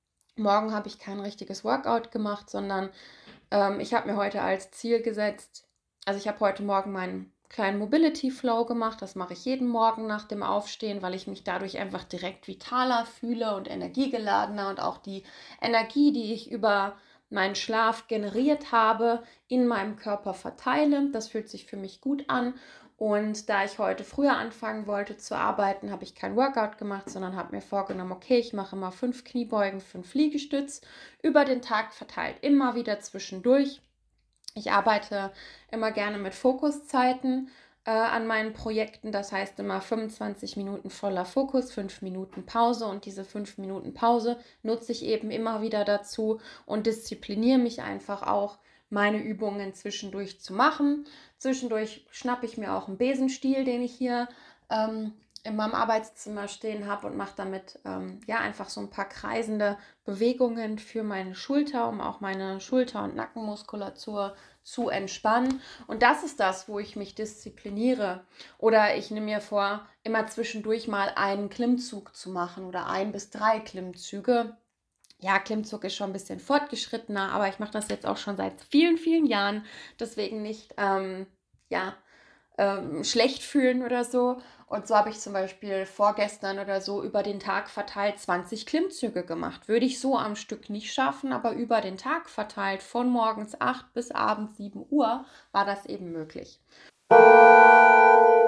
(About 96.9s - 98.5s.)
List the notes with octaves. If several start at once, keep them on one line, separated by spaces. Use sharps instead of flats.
A3 A#3 B4 G5